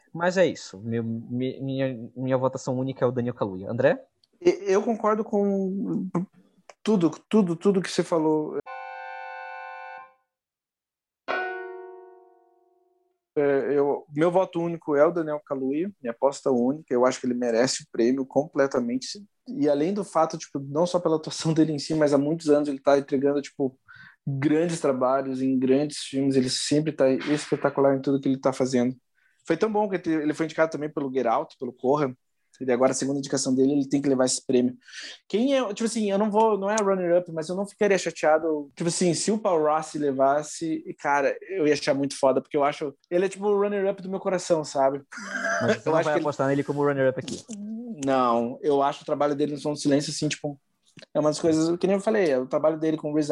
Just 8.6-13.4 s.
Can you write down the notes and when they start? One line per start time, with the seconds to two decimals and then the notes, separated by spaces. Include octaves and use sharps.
8.66 C5 F#5 G5 A5
11.28 F4 F#4 A#4 E5 F#5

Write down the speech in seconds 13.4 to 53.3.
É, eu, meu voto único é o Daniel Kaluuya, minha aposta única. Eu acho que ele merece o prêmio completamente. E além do fato, tipo, não só pela atuação dele em si, mas há muitos anos ele está entregando, tipo, grandes trabalhos em grandes filmes. Ele sempre está espetacular em tudo que ele está fazendo. Foi tão bom que ele foi indicado também pelo Get Out, pelo Corra, e agora a segunda indicação dele, ele tem que levar esse prêmio. Quem é, tipo assim, eu não vou, não é runner-up, mas eu não ficaria chateado, tipo assim, se o Paul Rossi levasse, cara, eu ia achar muito foda, porque eu acho, ele é tipo o runner-up do meu coração, sabe? Mas você eu não vai apostar ele... nele como runner-up aqui. Não, eu acho o trabalho dele no Som do Silêncio, assim, tipo, é uma das coisas, que nem eu falei, é o trabalho dele com o Riz